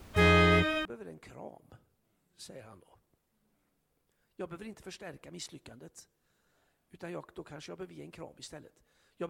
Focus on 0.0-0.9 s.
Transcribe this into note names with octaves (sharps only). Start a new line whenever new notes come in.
F2 D#4 G#4 D#5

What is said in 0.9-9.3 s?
behöver en kram, säger han då. Jag behöver inte förstärka misslyckandet, utan jag, då kanske jag behöver ge en kram istället. Jag